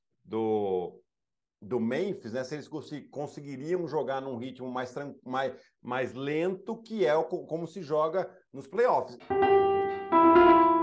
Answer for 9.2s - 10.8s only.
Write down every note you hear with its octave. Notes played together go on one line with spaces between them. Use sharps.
G4
G4
E4
E4
F4
E4